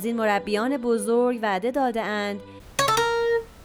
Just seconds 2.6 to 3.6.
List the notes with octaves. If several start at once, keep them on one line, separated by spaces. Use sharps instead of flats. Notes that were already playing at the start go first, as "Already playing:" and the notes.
C#5
A4
A#4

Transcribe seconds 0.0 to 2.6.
این مربیان بزرگ وعده داده اند